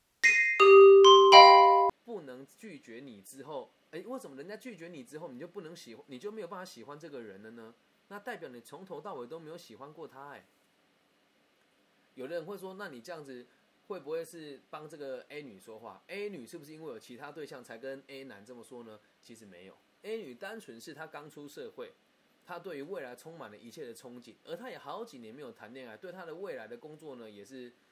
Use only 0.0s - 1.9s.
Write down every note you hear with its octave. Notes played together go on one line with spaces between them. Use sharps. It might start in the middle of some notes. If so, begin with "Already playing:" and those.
A#6 C7 D#7
G4 D#6
C6
D#5 F5 G5 B5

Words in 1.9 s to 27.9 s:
不能拒绝你之后，哎，为什么人家拒绝你之后，你就不能喜欢，你就没有办法喜欢这个人了呢？那代表你从头到尾都没有喜欢过他哎。有的人会说，那你这样子 会不会是帮这个 A 女说话？A 女是不是因为有其他对象才跟 A 男这么说呢？其实没有，A 女单纯是她刚出社会，她对于未来充满了一切的憧憬，而她也好几年没有谈恋爱，对她的未来的工作呢也是